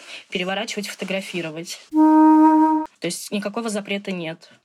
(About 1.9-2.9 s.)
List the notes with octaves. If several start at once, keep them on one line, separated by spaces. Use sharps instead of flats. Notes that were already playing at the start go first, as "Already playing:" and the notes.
D#4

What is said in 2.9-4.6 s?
То есть никакого запрета нет.